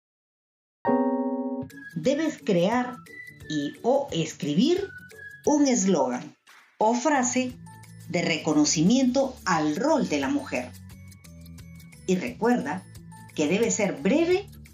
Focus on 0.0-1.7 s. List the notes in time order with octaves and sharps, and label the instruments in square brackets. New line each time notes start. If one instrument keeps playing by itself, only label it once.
[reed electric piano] B3 C4 G#4 C#5 G5 A#5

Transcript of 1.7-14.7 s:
debes crear y o escribir un eslogan o frase de reconocimiento al rol de la mujer. Y recuerda que debe ser breve